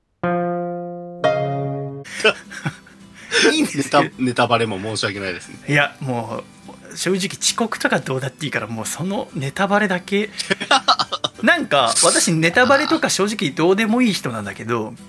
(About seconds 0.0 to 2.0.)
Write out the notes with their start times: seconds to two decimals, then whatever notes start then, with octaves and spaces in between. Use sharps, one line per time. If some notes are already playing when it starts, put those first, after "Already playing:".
0.23 F3
1.24 C#3 D#5 F5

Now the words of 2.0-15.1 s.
いいんでネタすよ、ネタバレも申し訳ないですね。いやもう正直遅刻とかどうだっていいからもうそのネタバレだけ。なんか私ネタバレとか正直どうでもいい人なんだけど。